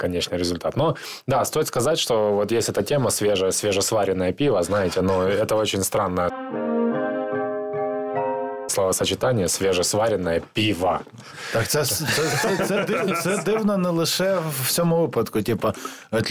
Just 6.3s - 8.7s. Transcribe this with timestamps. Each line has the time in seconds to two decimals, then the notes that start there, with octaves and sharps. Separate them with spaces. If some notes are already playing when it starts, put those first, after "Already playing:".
Already playing: C4
6.51 A#3 D#4 G#4 C5 D#5
6.92 C4 D#4 G#4 C5 D#5
7.32 G#4 D#5 G5
7.73 C4 G#4 D#5 G5
8.14 G#4 C5 F5 A#5